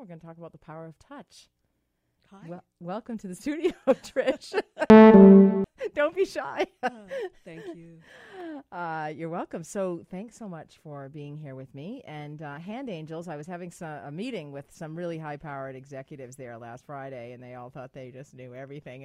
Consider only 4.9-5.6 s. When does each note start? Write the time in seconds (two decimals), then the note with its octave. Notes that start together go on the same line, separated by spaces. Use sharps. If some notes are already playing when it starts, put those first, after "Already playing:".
Already playing: A3
5.13 G3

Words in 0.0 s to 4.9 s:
We're going to talk about the power of touch. Hi. Well, welcome to the studio, Trish.